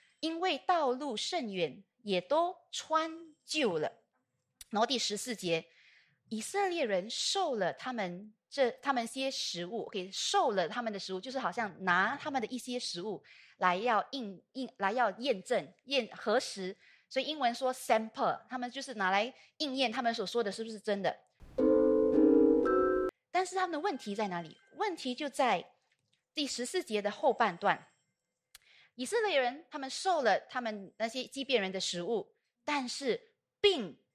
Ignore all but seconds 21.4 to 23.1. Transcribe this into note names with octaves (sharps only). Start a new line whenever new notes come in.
C4 D#4 A4 B4 C5
C4 C#4 D#4 G#4 A#4 B4
F#4 C5 E6 G6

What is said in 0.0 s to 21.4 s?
因为道路甚远，也都穿旧了。然后第十四节。”以色列人受了他们这他们些食物，给受了他们的食物，就是好像拿他们的一些食物来要印印来要验证验核实，所以英文说 sample，他们就是拿来应验他们所说的是不是真的。